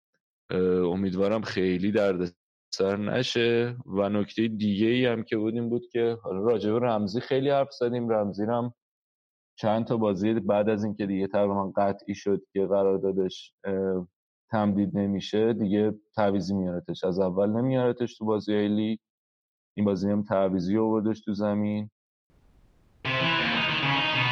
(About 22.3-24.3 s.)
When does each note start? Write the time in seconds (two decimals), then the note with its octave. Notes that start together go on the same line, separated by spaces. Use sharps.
23.05 C3
23.20 E3
23.39 D#2
23.55 D#4
23.69 D#3
23.83 C#3
23.96 D#4
24.13 B2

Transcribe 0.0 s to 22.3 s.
امیدوارم خیلی درد سر نشه. و نکته دیگه ای هم که بودیم بود که راجب رمزی خیلی حرف زدیم. رمزی هم چند تا بازی بعد از اینکه دیگه تقریبا قطعی شد که قراردادش تمدید نمیشه دیگه تعویزی میارتش. از اول نمیارتش تو بازی لیگ. این بازی هم تعویزی آوردش تو زمین.